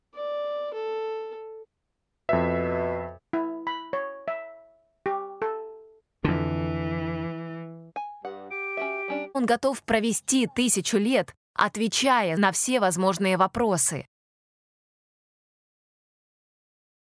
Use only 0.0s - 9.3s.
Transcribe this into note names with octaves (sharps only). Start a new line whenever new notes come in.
D5
A4
F2 B2 E5
E4
B5
C#5
E5
G4
A4
F2 D3 E3
G#5
G2 F#5
G4 D7
C#4 F#4 E5
G3 C#4 D4